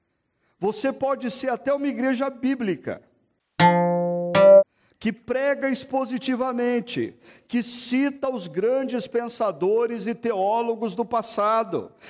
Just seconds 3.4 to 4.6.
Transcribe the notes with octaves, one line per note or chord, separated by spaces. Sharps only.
F3
G3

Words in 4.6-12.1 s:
que prega expositivamente, que cita os grandes pensadores e teólogos do passado.